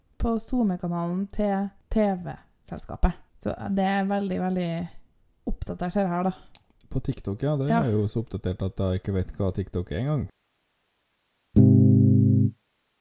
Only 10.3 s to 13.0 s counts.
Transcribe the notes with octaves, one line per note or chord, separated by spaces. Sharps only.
G#2 C3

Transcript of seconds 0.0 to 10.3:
på SoMe-kanalen til TV-selskapet. Så det er veldig, veldig oppdatert det her, da. På TikTok, ja. Det Ja. er jo så oppdatert at jeg ikke vet hva TikTok er engang.